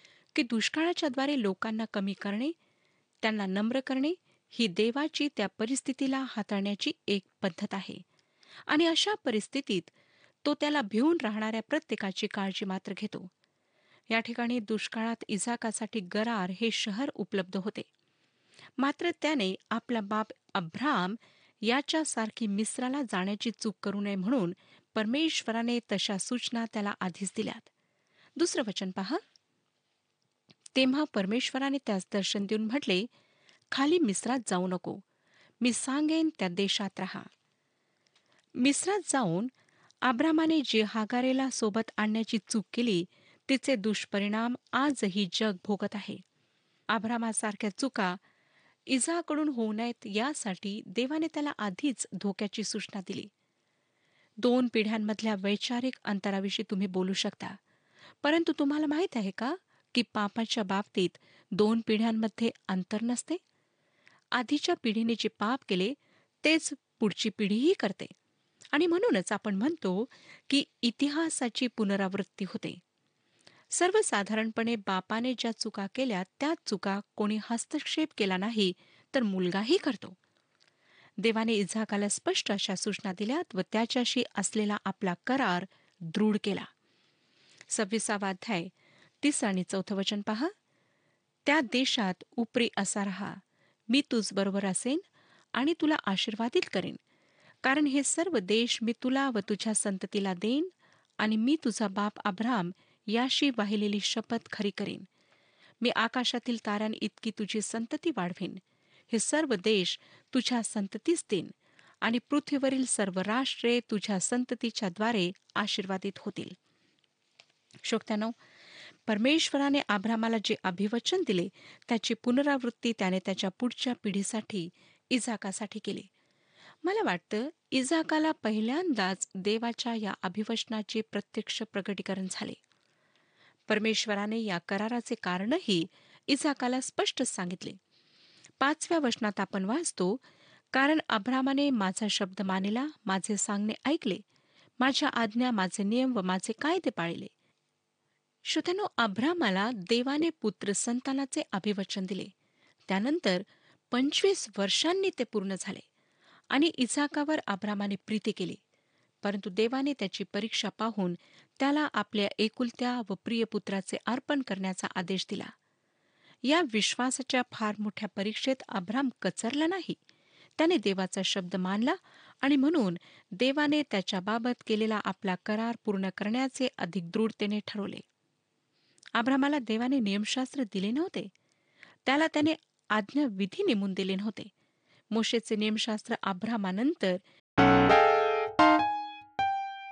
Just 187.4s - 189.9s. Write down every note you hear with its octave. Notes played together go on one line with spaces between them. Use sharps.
B1 C#4 A4 F#5
G#4 A4 D#5 F5 G5 G#5
D#4 F5 A5 C6
G#5
G5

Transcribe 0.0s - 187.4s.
की दुष्काळाच्या द्वारे लोकांना कमी करणे त्यांना नम्र करणे ही देवाची त्या परिस्थितीला हाताळण्याची एक पद्धत आहे. आणि अशा परिस्थितीत तो त्याला भिवून राहणाऱ्या प्रत्येकाची काळजी मात्र घेतो. या ठिकाणी दुष्काळात इजाकासाठी गरार हे शहर उपलब्ध होते. मात्र त्याने आपला बाप अभ्राम याच्यासारखी मिस्राला जाण्याची चूक करू नये म्हणून परमेश्वराने तशा सूचना त्याला आधीच दिल्यात. दुसरं वचन पहा. तेव्हा परमेश्वराने त्यास दर्शन देऊन म्हटले खाली मिस्रात जाऊ नको. मी सांगेन त्या देशात राहा. मिस्रात जाऊन आब्रामाने जे हागारेला सोबत आणण्याची चूक केली तिचे दुष्परिणाम आजही जग भोगत आहे. आभ्रामासारख्या चुका इजाकडून होऊ नयेत यासाठी देवाने त्याला आधीच धोक्याची सूचना दिली. दोन पिढ्यांमधल्या वैचारिक अंतराविषयी तुम्ही बोलू शकता. परंतु तुम्हाला माहीत आहे का की पापाच्या बाबतीत दोन पिढ्यांमध्ये अंतर नसते? आधीच्या पिढीने जे पाप केले तेच पुढची पिढीही करते. आणि म्हणूनच आपण म्हणतो की इतिहासाची पुनरावृत्ती होते. सर्वसाधारणपणे बापाने ज्या चुका केल्या त्या चुका कोणी हस्तक्षेप केला नाही तर मुलगाही करतो. देवाने इझाकाला स्पष्ट अशा सूचना दिल्यात व त्याच्याशी असलेला आपला करार दृढ केला. सव्वीसावा अध्याय तीस आणि चौथं वचन पहा. त्या देशात उपरी असा रहा. मी तुझ बरोबर असेन आणि तुला आशीर्वादित करेन. कारण हे सर्व देश मी तुला व तुझ्या संततीला देईन आणि मी तुझा बाप अब्राम याशी वाहिलेली शपथ खरी करीन. मी आकाशातील ताऱ्यांइतकी तुझी संतती वाढवीन. हे सर्व देश तुझ्या संततीस देईन आणि पृथ्वीवरील सर्व राष्ट्रे तुझ्या संततीच्या द्वारे आशीर्वादित होतील. शोकत्यानो परमेश्वराने आभ्रामाला जे अभिवचन दिले त्याची पुनरावृत्ती त्याने त्याच्या पुढच्या पिढीसाठी इजाकासाठी केली. मला वाटतं इजाकाला पहिल्यांदाच देवाच्या या अभिवचनाचे प्रत्यक्ष प्रकटीकरण झाले. परमेश्वराने या कराराचे कारणही इजाकाला स्पष्ट सांगितले. पाचव्या वचनात आपण वाचतो कारण अभ्रामाने माझा शब्द मानिला माझे सांगणे ऐकले माझ्या आज्ञा माझे नियम व माझे कायदे पाळले. श्रोत्यानो अब्रामाला देवाने पुत्र संतानाचे अभिवचन दिले. त्यानंतर पंचवीस वर्षांनी ते पूर्ण झाले आणि इसाकावर अब्रामाने प्रीती केली. परंतु देवाने त्याची परीक्षा पाहून त्याला आपल्या एकुलत्या व प्रिय पुत्राचे अर्पण करण्याचा आदेश दिला. या विश्वासाच्या फार मोठ्या परीक्षेत अब्राम कचरला नाही. त्याने देवाचा शब्द मानला आणि म्हणून देवाने त्याच्याबाबत केलेला आपला करार पूर्ण करण्याचे अधिक दृढतेने ठरवले. आब्रामाला देवाने नियमशास्त्र दिले नव्हते. त्याला त्याने आज्ञा विधी नेमून दिले नव्हते. मोशेचे नियमशास्त्र आब्रामानंतर